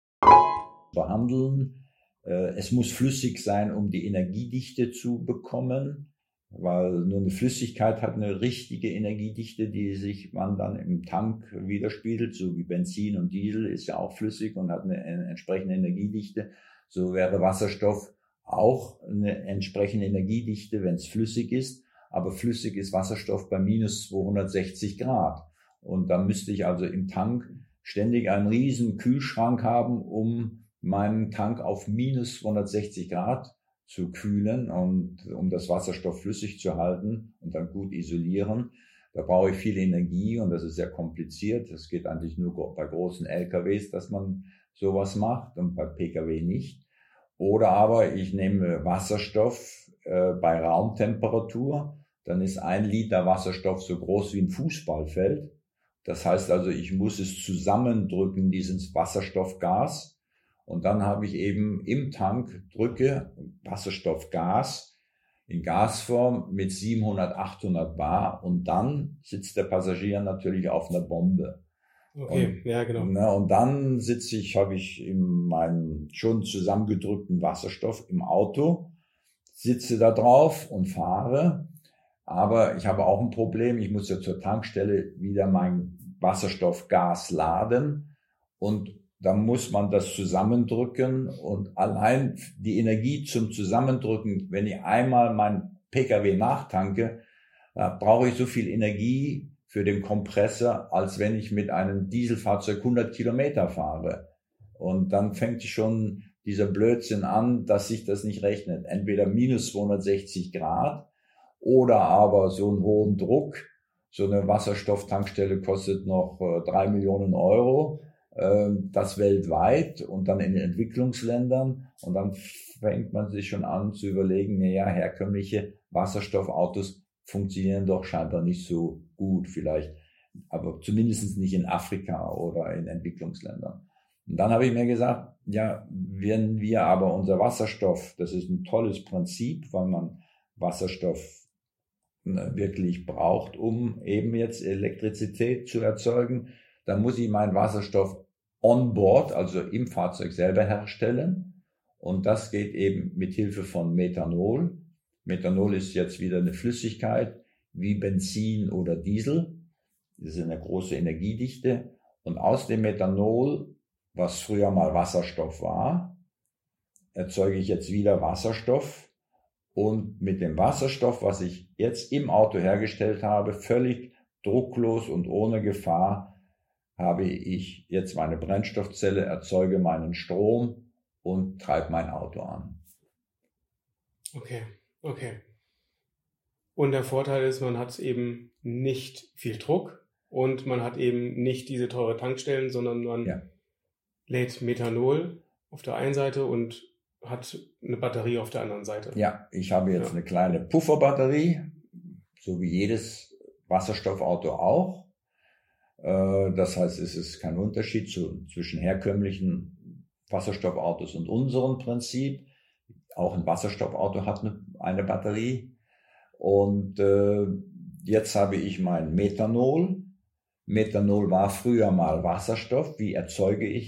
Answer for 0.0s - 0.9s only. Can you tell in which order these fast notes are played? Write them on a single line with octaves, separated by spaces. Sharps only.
C6 B5 G#5